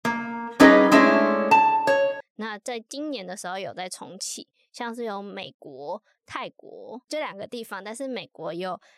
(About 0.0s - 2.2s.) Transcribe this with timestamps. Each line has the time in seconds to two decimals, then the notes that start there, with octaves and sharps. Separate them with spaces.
0.05 A#3
0.60 G3 C#4 D#4 G#4 B4 D#5
0.92 G#3 A3 C#4 D4 E4
1.51 A5
1.87 C#5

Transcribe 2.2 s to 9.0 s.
那在今年的时候有在重启，像是有美国、泰国这两个地方，但是美国有。